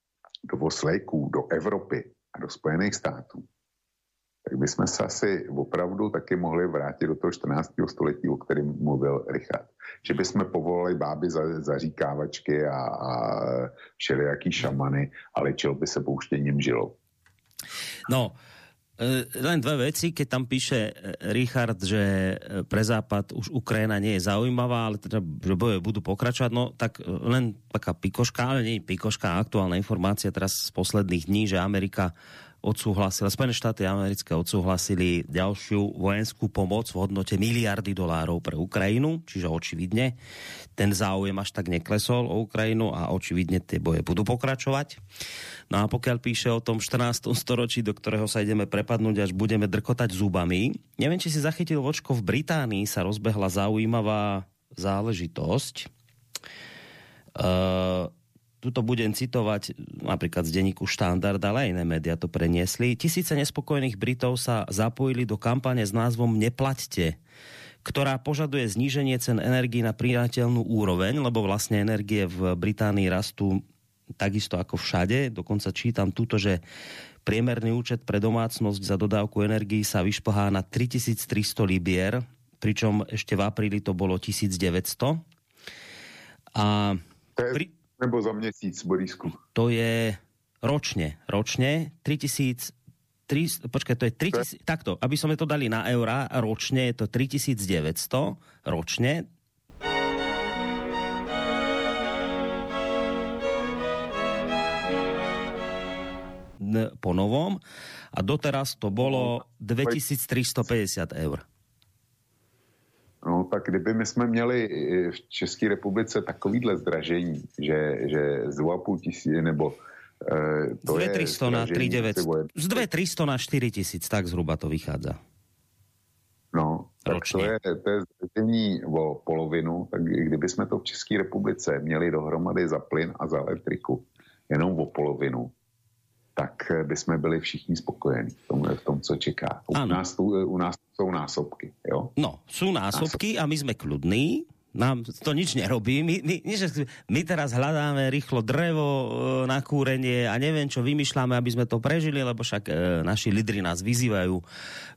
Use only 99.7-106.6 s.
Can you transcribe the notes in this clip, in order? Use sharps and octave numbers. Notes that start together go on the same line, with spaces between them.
D#3 G#3 C#4 F#5 A#5
F#5 A#5
D#3 F#3 B3
F#5 A#5
E3 A#3 C#4 D#5 F#5
F#3 A#3 C#4
F#3 A#3 C#4 C#5 E5
E3 B3 A#4 C#5
B4 D#5
E3 G#3 B3 C#5 E5
E5 G#5
D#3 F#3 A#3 C#4
D#5 F#5
F#3 C#4 C#5 E5